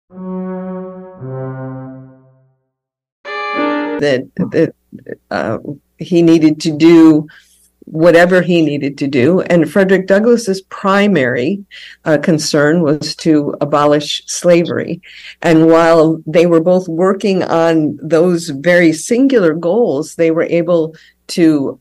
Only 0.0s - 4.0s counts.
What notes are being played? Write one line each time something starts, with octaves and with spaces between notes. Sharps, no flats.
F#3
C3
G#4 D5
D4 A#4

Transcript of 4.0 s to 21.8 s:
that that uh, he needed to do whatever he needed to do. And Frederick Douglass's primary uh, concern was to abolish slavery. And while they were both working on those very singular goals, they were able to